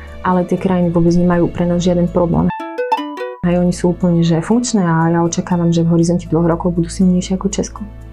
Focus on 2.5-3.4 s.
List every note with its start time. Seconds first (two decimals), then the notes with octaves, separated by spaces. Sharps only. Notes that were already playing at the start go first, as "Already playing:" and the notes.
Already playing: A5
2.60 E4
2.78 B4
2.92 A5
2.97 D4 B5
3.17 F#4 B4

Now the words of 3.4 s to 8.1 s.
Hej, oni sú úplne že funkčné a ja očakávam, že v horizonte dvoch rokov budú silnejšie ako Česko.